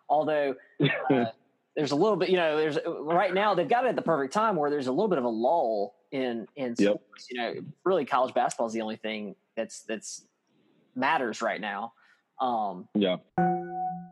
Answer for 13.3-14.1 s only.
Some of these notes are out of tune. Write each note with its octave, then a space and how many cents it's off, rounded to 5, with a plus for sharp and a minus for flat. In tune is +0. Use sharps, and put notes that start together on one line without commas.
F3 +0 F#5 +0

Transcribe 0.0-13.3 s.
Although uh, there's a little bit, you know, there's right now they've got it at the perfect time where there's a little bit of a lull in in yep. sports. You know, really college basketball is the only thing that's that's matters right now. Um, yeah.